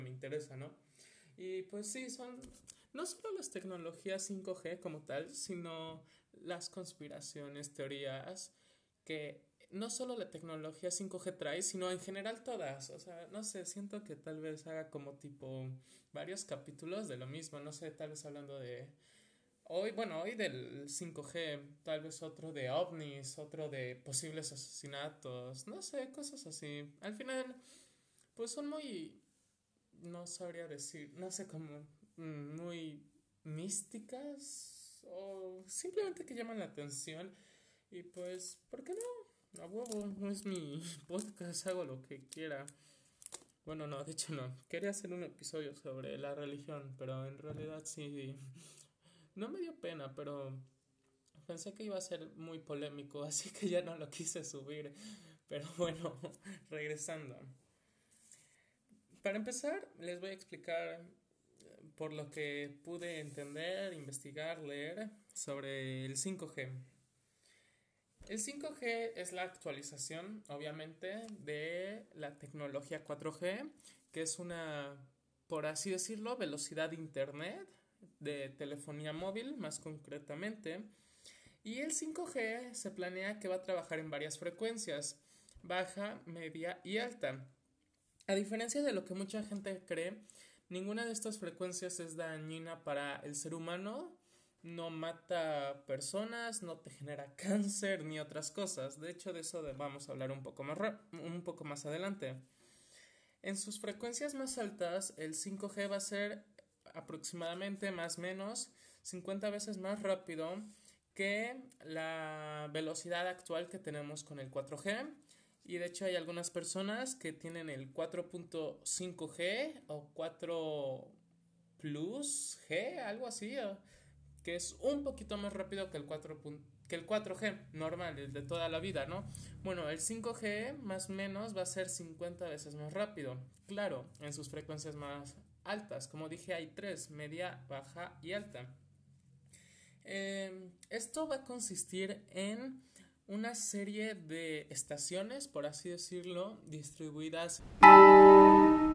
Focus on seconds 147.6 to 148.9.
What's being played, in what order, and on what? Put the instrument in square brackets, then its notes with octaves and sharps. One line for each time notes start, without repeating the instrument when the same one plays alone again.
[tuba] G3 [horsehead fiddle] D#4 [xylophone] G#5 B6 [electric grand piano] A5 B5 E6